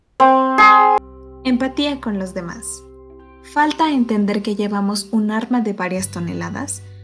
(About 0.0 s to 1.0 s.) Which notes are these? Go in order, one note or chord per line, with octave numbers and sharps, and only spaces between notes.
C4
G#4